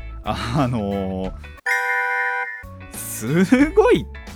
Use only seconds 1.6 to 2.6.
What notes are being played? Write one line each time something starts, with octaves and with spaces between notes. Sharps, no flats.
B4 G5 A6 A#6 C7